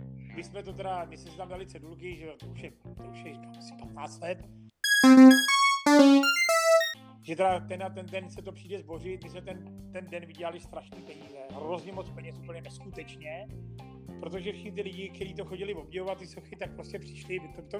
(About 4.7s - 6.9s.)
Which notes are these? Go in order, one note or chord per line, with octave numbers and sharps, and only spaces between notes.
G#6
C4
C4
G#6
C#6
D4
C#4
F6
C7
E5
A#6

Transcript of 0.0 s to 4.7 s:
My jsme to teda, my jsme si tam dali cedulky, že to už je, to už je asi 15 let,